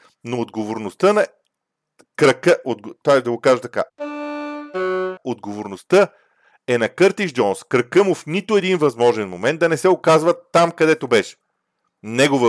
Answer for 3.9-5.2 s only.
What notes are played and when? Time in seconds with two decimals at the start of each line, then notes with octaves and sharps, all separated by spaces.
4.00 D4
4.74 F#3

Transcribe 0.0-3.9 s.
но отговорността на кръка, от, това да го кажа така,